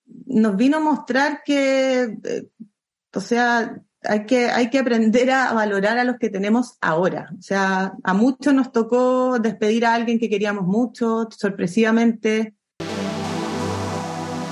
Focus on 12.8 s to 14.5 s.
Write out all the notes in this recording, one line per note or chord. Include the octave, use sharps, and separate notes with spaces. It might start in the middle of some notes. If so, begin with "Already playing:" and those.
Already playing: G2 E3 G3
A3
B3
B3
G2 E3